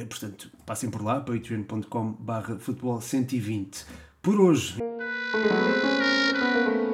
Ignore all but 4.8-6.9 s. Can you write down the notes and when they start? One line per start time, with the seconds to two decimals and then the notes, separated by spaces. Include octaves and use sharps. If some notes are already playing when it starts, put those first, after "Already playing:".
Already playing: A#3
5.01 B4
5.34 A3
5.43 G#3
5.50 F#3
5.59 B3
5.67 C4
5.83 C#4
6.01 A#4
6.29 C4 B4
6.41 B3
6.54 A#3
6.66 A3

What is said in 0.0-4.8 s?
portanto, passem por lá, patreon.com.br futebol120. Por hoje,